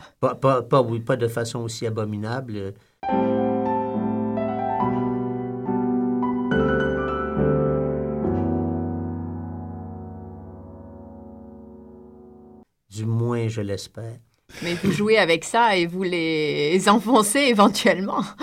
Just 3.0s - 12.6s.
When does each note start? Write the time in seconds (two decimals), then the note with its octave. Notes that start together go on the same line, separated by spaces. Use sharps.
3.03 G5
3.08 A2 G3 C4 A5
3.37 F#5
3.65 A5
3.94 A2 G3 C4
4.37 E5
4.48 F#5
4.59 G5
4.69 A5
4.80 B2 G3 B3 B5
5.65 B2 G3 B3 A5
6.23 B5
6.51 D2 D3 G3 C4 F#6
6.59 E6
6.68 F#6
6.80 F#6
6.97 D6
7.08 E6
7.36 D2 D3 G3 C4
8.22 F#2 E3 B3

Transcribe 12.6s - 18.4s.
du moins, je l'espère. Mais vous jouez avec ça et vous les enfoncez éventuellement,